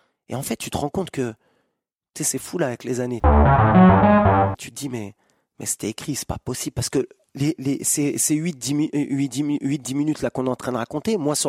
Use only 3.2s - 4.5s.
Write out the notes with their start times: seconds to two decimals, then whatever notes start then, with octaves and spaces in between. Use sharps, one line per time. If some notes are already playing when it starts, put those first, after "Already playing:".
3.24 D2
3.45 C#3
3.58 A2
3.75 F#3
3.89 G2
4.03 G#3
4.25 G2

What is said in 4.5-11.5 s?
Tu te dis mais mais c'était écrit, c'est pas possible parce que les les ces ces 8 10 mi- 8 10 mi- 8 10 minutes là qu'on est en train de raconter, moi sur